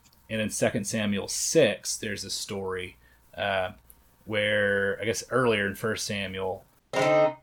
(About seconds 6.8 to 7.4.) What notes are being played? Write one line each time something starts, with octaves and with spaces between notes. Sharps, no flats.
D3 G#3 C4 D#4